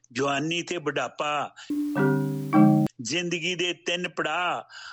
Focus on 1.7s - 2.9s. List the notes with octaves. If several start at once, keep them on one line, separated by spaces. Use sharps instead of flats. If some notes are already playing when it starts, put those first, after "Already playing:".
Already playing: D4
D3 G3 C4 G4
D3 F3 G#3 D#4